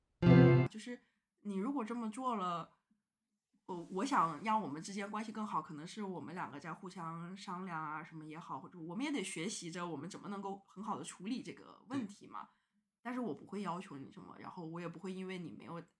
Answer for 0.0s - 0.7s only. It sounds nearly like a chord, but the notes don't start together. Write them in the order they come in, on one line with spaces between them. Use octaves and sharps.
F3 C3 B3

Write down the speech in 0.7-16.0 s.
就是你如果这么做了，我我想让我们之间关系更好，可能是我们两个在互相商量啊，什么也好，或者我们也得学习着我们怎么能够很好的处理这个问题嘛。但是我不会要求你什么，然后我也不会因为你没有，